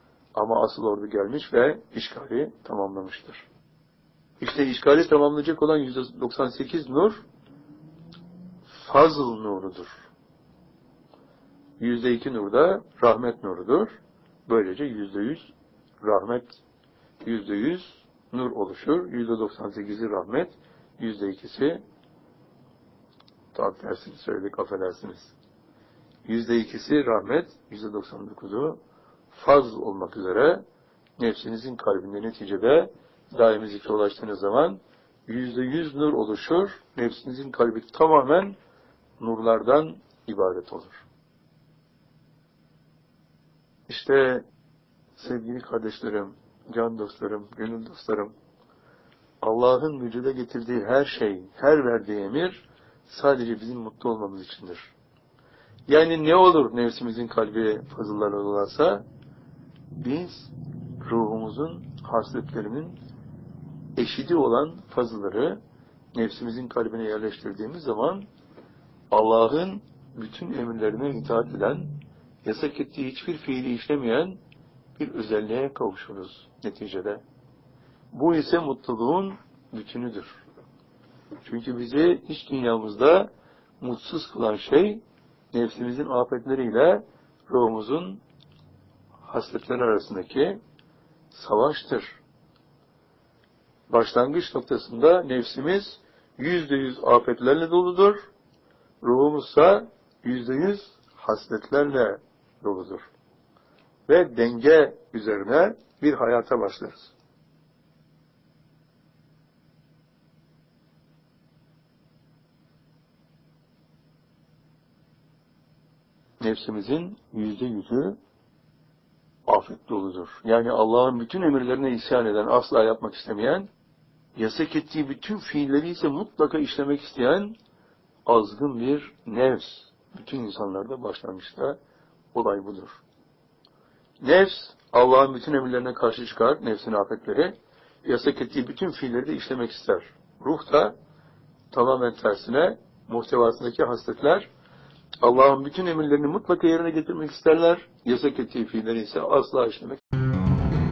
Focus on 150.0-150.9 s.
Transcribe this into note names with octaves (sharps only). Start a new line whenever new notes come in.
C3
F#2
C2 F#2 C3
D1 C3
E2 D3 E3